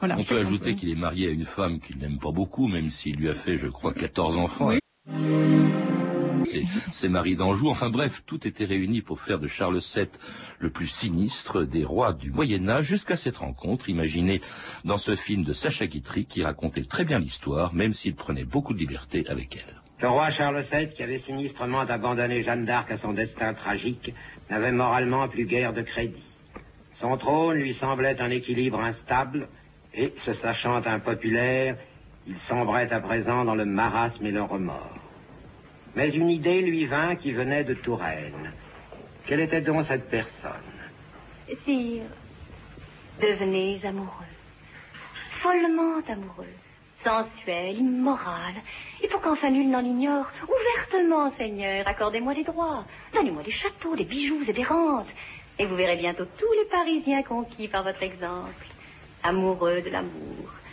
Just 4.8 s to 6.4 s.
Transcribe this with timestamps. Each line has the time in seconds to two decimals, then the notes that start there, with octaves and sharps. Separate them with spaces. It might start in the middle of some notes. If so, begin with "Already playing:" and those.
5.04 D#3 G3 C4 D#4
5.63 D3 F3 C4